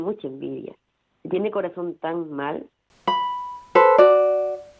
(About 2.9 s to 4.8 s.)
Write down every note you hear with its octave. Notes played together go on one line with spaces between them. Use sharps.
B5
A4 B4 C5
F#4 D5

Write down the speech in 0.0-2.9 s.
mucha envidia. Tiene corazón tan mal